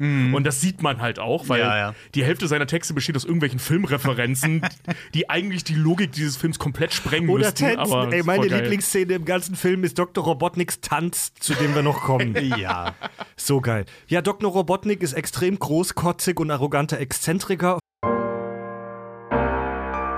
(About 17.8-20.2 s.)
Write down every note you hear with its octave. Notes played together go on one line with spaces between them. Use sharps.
A#2 G3 A#3 C6
C2 C3 G3 A#3
D6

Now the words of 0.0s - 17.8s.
Und das sieht man halt auch, weil Ja, ja. die Hälfte seiner Texte besteht aus irgendwelchen Filmreferenzen, die eigentlich die Logik dieses Films komplett sprengen Oder müssten. tanzen. Aber Ey, meine geil. Lieblingsszene im ganzen Film ist Dr. Robotniks Tanz, zu dem wir noch kommen. Ja. So geil. Ja, Dr. Robotnik ist extrem großkotzig und arroganter Exzentriker.